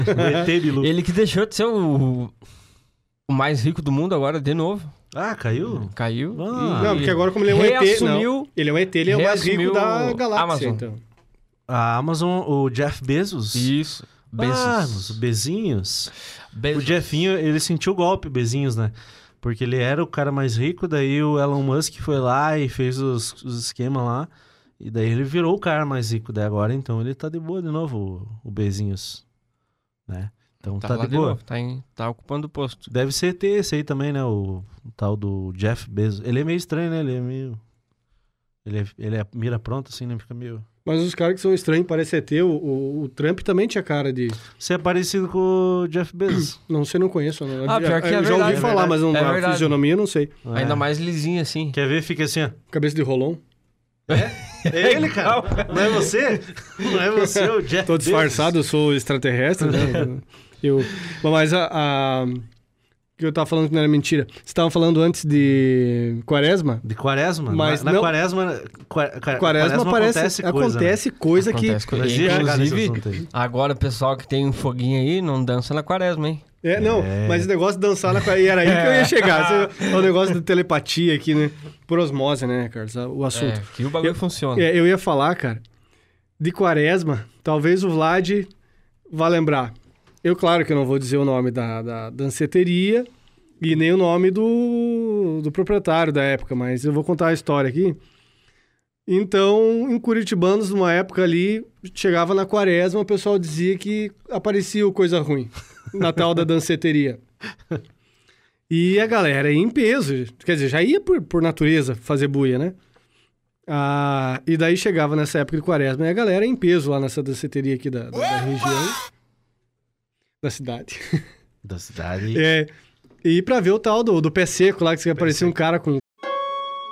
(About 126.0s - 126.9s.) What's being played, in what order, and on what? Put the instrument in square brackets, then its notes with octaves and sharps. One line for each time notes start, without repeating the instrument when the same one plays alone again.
[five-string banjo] C5 C#5 [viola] C#6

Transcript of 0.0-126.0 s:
O ET Bilu. Ele que deixou de ser o, o mais rico do mundo agora, de novo. Ah, caiu? Caiu. Ah. e Não, porque agora como ele é um ET, não. Ele é um ET, ele é o mais rico da galáxia, Amazon. então. A Amazon, o Jeff Bezos. Isso. Bezos. Ah, os Bezinhos. Bezos. O Jeffinho, ele sentiu o golpe, Bezinhos, né? Porque ele era o cara mais rico, daí o Elon Musk foi lá e fez os, os esquemas lá. E daí ele virou o cara mais rico daí agora, então ele tá de boa de novo, o, o Bezinhos. Né? Então tá, Tá, lá de boa. novo, tá, em- tá ocupando o posto. Deve ser ter esse aí também, né? O, o tal do Jeff Bezos. Ele é meio estranho, né? Ele é meio. Ele é, ele é mira pronta, assim, né? Fica meio. Mas os caras que são estranhos, parece ET, o, o, o Trump também tinha cara de... Você é parecido com o Jeff Bezos. Não sei, não conheço. Não. Ah, pior que é eu já ouvi é falar, verdade. mas não, É a verdade. fisionomia eu não sei. Ainda É. mais lisinho assim. Quer ver? Fica assim, ó. Cabeça de rolon. É ele, cara. Não é você? Não é você, o Jeff Tô Bezos. disfarçado, eu sou extraterrestre, né? eu, mas a, a- que eu tava falando que não era mentira. Você estavam falando antes de quaresma? De quaresma? Mas na, na não- quaresma, qua- qua- Quaresma, parece, acontece coisa. acontece coisa, Acontece que... coisa. Chegar Inclusive, agora o pessoal que tem um foguinho aí não dança na quaresma, hein? É, não, É. mas o negócio de dançar na quaresma, e era aí que eu ia chegar. Esse É o negócio de telepatia aqui, né? Por osmose, né, Carlos? O assunto. É, que o bagulho Eu- funciona. É, eu ia falar, cara, de quaresma, talvez o Vlad vá lembrar. Eu, claro que eu não vou dizer o nome da, da danceteria e nem o nome do, do proprietário da época, mas eu vou contar a história aqui. Então, em Curitibanos, numa época ali, chegava na quaresma, o pessoal dizia que aparecia o coisa ruim na tal da danceteria. E a galera ia em peso, quer dizer, já ia por, por natureza fazer buia, né? Ah, e daí chegava nessa época de quaresma e a galera ia em peso lá nessa danceteria aqui da, da, da região, da cidade. Da cidade. É, e pra ver o tal do, do pé seco lá, que aparecia um cara com,